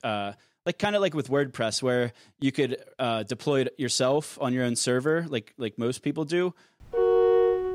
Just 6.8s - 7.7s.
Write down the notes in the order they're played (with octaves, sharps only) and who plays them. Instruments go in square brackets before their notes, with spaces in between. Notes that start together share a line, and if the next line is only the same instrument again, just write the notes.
[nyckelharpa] F#4 [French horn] A#4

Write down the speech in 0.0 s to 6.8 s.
Uh, like kind of like with WordPress, where you could uh, deploy it yourself on your own server, like like most people do,